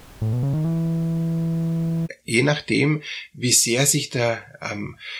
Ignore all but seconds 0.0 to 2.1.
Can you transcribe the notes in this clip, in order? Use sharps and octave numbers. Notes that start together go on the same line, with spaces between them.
A2
B2
C#3
D#3
E3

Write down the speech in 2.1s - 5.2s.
je nachdem, wie sehr sich der, ähm,